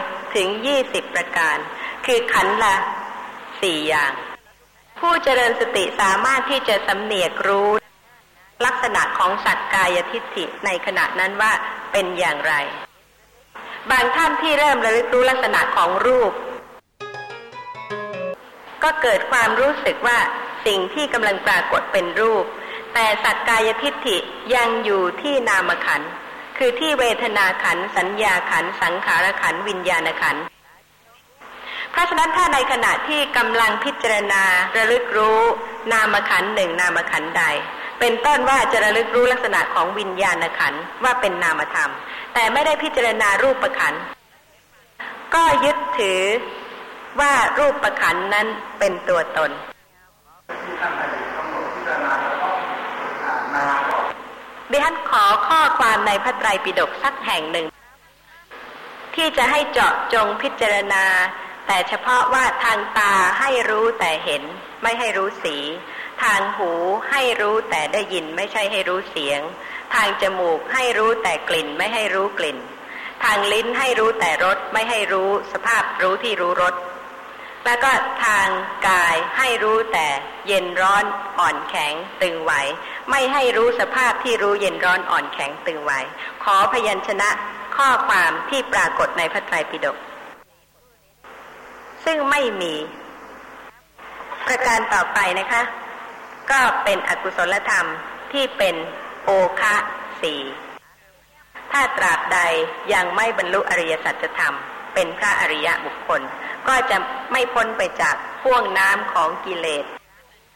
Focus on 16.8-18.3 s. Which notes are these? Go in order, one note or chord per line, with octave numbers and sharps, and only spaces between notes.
G#4
G#5
A#3
B4
A3
G#3
F#3